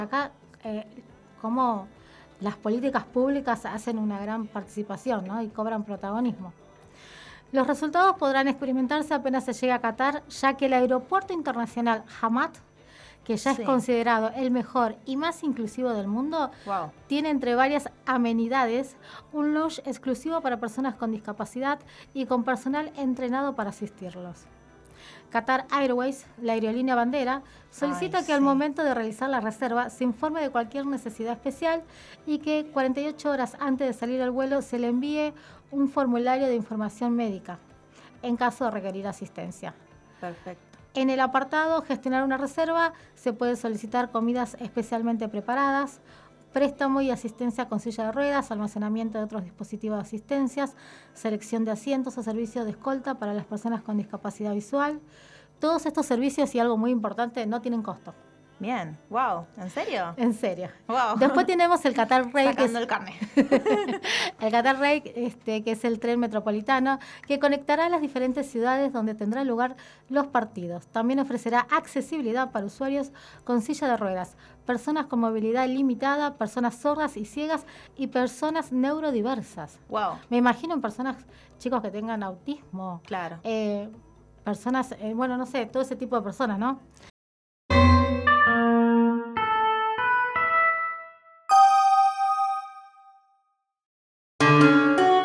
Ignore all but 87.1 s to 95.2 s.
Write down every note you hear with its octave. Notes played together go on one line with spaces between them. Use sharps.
F2 B3 C4 C5 C#5 B6
D5
A#3
A4
B4
E5
G5 D#6
D3
C#4
F#4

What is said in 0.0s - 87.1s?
Acá, eh, como las políticas públicas hacen una gran participación ¿no? y cobran protagonismo. Los resultados podrán experimentarse apenas se llegue a Qatar, ya que el aeropuerto internacional Hamad, que ya Sí. es considerado el mejor y más inclusivo del mundo, Wow. tiene entre varias amenidades un lounge exclusivo para personas con discapacidad y con personal entrenado para asistirlos. Qatar Airways, la aerolínea bandera, solicita Ay, que al momento de realizar la reserva se informe de cualquier necesidad especial y que 48 horas antes de salir al vuelo se le envíe un formulario de información médica en caso de requerir asistencia. Perfecto. En el apartado Gestionar una reserva se puede solicitar comidas especialmente preparadas, préstamo y asistencia con silla de ruedas, almacenamiento de otros dispositivos de asistencias, selección de asientos o servicio de escolta para las personas con discapacidad visual. Todos estos servicios y algo muy importante no tienen costo. Bien, wow, ¿en serio? En serio. Wow. Después tenemos el Qatar Rail, que es, Sacando el carne. el Qatar Rail, este, que es el tren metropolitano que conectará las diferentes ciudades donde tendrán lugar los partidos. También ofrecerá accesibilidad para usuarios con silla de ruedas, personas con movilidad limitada, personas sordas y ciegas y personas neurodiversas. Wow. Me imagino en personas, chicos que tengan autismo, Claro. eh, personas, eh, bueno, no sé, todo ese tipo de personas, ¿no?